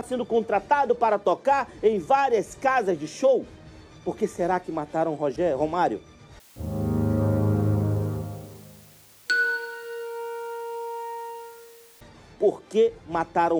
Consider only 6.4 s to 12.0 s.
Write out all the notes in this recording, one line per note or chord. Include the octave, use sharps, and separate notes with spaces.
D#2 G#2
A#4 F#6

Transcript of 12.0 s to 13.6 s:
Por que mataram